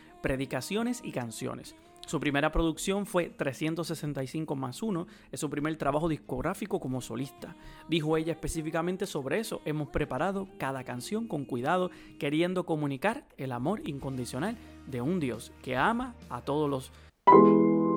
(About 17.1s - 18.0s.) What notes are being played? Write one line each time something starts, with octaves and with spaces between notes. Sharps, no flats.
B5
E3 G#3 B3 C6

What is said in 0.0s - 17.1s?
predicaciones y canciones. Su primera producción fue 365 más 1, es su primer trabajo discográfico como solista. Dijo ella específicamente sobre eso, hemos preparado cada canción con cuidado, queriendo comunicar el amor incondicional de un Dios que ama a todos los